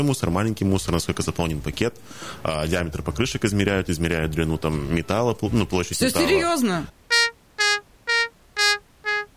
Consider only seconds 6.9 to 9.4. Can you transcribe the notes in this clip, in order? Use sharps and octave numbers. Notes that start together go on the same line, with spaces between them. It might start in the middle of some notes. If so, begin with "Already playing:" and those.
A#4
G#4
A#4
G#4
G#4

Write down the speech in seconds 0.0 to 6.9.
мусор, маленький мусор, насколько заполнен пакет, э, диаметр покрышек измеряют, измеряют длину там металла, ну, площадь все металла. серьезно?